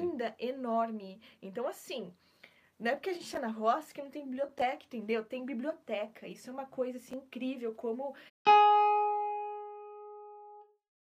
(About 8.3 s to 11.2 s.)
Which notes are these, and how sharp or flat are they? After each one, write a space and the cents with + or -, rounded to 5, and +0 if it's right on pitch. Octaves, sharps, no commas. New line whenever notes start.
G#4 +5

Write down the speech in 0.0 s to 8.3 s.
linda, enorme. Então, assim, não é porque a gente tá na roça que não tem biblioteca, entendeu? Tem biblioteca. Isso é uma coisa assim incrível, como